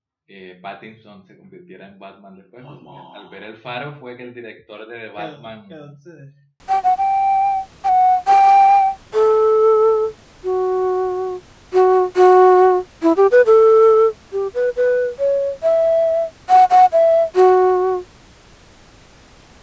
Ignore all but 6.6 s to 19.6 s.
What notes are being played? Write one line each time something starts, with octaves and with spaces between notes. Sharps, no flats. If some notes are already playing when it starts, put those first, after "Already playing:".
G5
F#5
G5
G5
F#5
G5
A4
F#4
F#4
F#4
E4
G4
B4
A4
G4
B4
B4
C#5
E5
F#5
F#5
E5
F#4